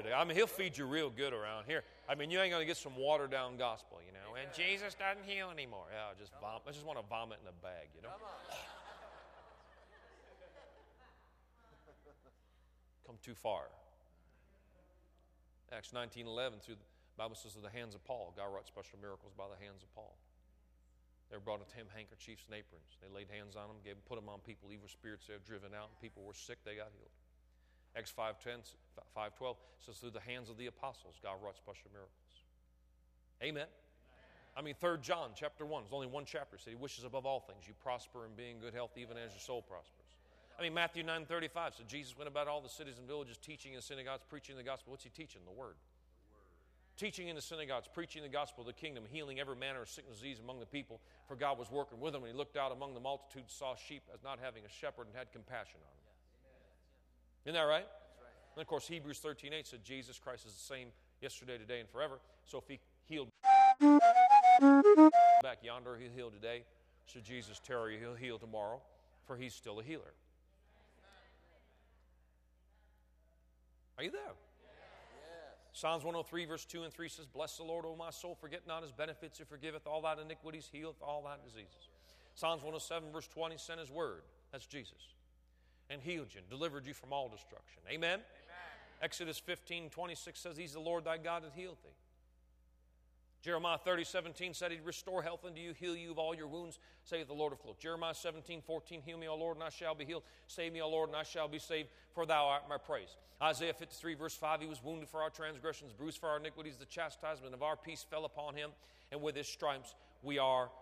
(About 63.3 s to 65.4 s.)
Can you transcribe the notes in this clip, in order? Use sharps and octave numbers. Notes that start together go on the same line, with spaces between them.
G5
D4
F5
F#5
G#5
F#5
C#4
G#4
D#4
F5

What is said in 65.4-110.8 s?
back yonder, he'll heal today. Should Jesus tarry, he'll heal tomorrow, for he's still a healer. Are you there? Psalms 103, verse 2 and 3 says, Bless the Lord, O my soul, forget not his benefits, who forgiveth all thy iniquities, healeth all thy diseases. Psalms 107, verse 20, sent his word, that's Jesus, and healed you and delivered you from all destruction. Amen? Amen. Exodus 15, 26 says, He's the Lord thy God that healeth thee. Jeremiah 30, 17 said he'd restore health unto you, heal you of all your wounds, saith the Lord of hosts. Jeremiah 17, 14, heal me, O Lord, and I shall be healed. Save me, O Lord, and I shall be saved, for thou art my praise. Isaiah 53, verse 5, he was wounded for our transgressions, bruised for our iniquities, the chastisement of our peace fell upon him, and with his stripes we are,